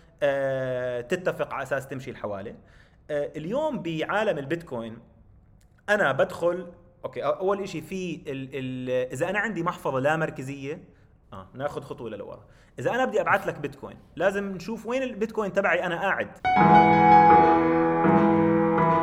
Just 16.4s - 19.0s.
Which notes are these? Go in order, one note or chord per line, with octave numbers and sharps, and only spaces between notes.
F#5
G#2 E3 G#5
F#5
G#5
G#5
E2 E3
G#2 E3
E3 B5